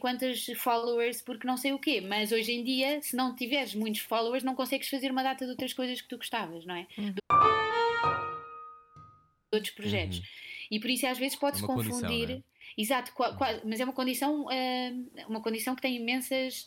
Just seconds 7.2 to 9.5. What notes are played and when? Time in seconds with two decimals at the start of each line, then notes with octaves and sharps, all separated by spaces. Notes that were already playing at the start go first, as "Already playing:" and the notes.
7.30 D6
7.41 A4 D#6
7.72 A#4
8.04 D#6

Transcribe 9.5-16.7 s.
outros projetos. E por isso às vezes podes É confundir. é? Exato, qua- qua- mas é uma condição, ah, uma condição que tem imensas